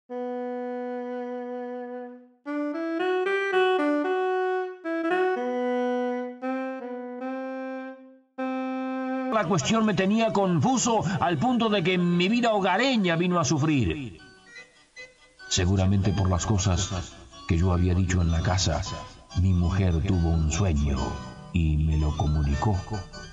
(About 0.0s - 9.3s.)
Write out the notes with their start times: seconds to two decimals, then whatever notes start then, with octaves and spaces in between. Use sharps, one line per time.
0.10 B3
2.46 D4
2.74 E4
2.99 F#4
3.26 G4
3.52 F#4
3.78 D4
4.04 F#4
4.84 E4
5.03 E4
5.10 F#4
5.36 B3
6.42 C4
6.81 B3
7.21 C4
8.39 C4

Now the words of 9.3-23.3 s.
la cuestión me tenía confuso al punto de que mi vida hogareña vino a sufrir. Seguramente por las cosas que yo había dicho en la casa, mi mujer tuvo un sueño y me lo comunicó.